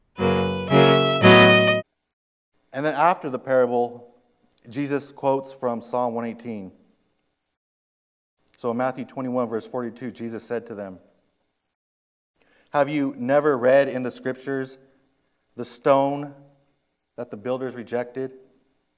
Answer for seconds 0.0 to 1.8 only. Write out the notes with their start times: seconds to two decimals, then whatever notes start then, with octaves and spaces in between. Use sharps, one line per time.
0.18 F#2 C#3 F#3 A#3 B4
0.70 C#3 F#3 A#3 E5
1.22 A2 F#3 B3 D#5